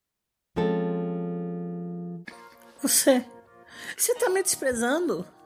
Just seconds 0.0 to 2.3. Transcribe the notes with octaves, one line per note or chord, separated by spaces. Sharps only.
F3 G#3 C4 C#4 A4